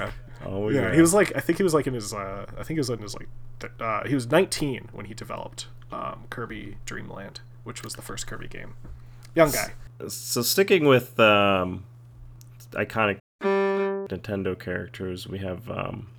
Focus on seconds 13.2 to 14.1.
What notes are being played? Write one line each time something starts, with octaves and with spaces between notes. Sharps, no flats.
G3